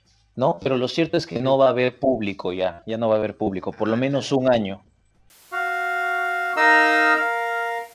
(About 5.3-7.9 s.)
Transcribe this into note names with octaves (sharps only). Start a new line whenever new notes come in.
F#4 F5
D#4 A#4 D#5 F5 A#5 E6
A#4 F5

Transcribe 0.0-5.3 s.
¿no? Pero lo cierto es que no va a haber público ya, ya no va a haber público, por lo menos un año.